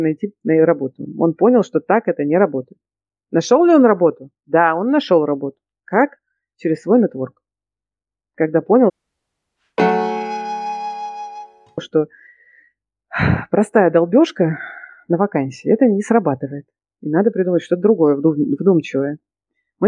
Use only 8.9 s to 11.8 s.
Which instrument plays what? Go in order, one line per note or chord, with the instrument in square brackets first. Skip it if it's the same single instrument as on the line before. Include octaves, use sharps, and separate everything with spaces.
[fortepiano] F#3 A3 [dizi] G#5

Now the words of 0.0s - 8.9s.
найти на работу. Он понял, что так это не работает. Нашел ли он работу? Да, он нашел работу. Как? Через свой нетворк. Когда понял,